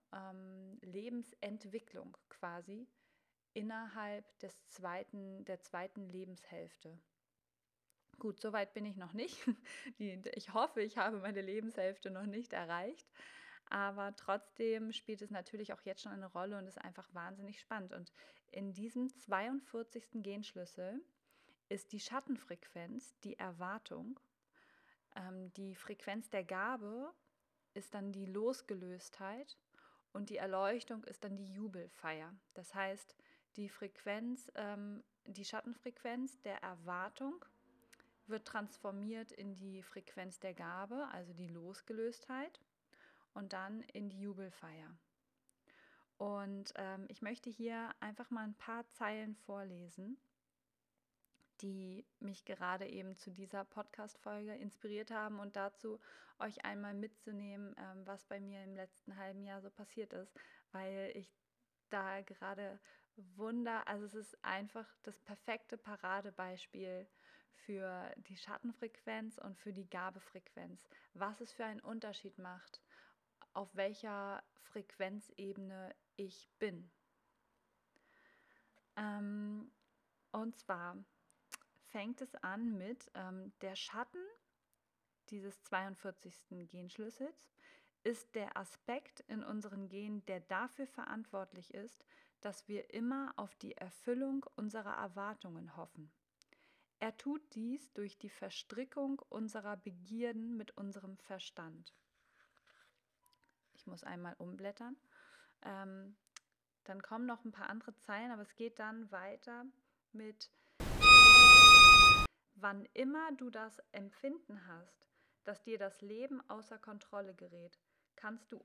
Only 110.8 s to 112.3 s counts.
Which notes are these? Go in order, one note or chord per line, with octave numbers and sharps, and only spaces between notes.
D#6